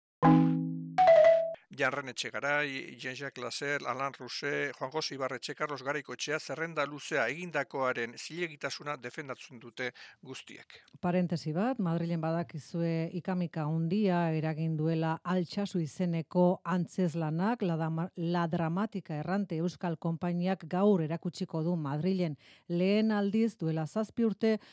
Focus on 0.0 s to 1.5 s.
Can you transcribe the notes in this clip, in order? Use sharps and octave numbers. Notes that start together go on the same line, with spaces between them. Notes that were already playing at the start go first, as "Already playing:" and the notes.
E3 C4 D#4
F#5
E5
D#5
E5